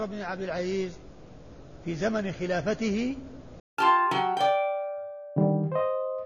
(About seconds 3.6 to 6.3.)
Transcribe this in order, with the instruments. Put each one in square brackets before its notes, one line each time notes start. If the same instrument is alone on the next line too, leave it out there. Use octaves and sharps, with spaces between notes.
[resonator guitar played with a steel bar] F4 G4 A5 [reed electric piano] F6
[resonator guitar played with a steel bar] F#3 F#4 G4
D5 G5
[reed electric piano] D3 D#3 G3
C5 D#5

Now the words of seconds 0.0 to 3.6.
بن عبد العزيز في زمن خلافته